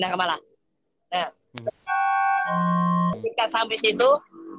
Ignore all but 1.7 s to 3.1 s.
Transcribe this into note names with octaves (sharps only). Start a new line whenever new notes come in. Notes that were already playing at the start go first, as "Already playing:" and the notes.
F#5 G5 A5 C#6 F#6 G6
F3 D#5 C6 C#6